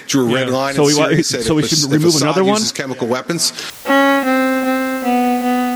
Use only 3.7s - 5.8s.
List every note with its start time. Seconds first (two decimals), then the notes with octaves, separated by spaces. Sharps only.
3.86 C#4
4.25 C4
4.65 C4
5.04 B3
5.43 B3